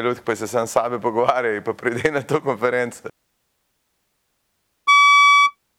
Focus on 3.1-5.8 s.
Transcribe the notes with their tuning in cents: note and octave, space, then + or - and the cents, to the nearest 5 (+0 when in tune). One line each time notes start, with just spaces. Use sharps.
D6 -45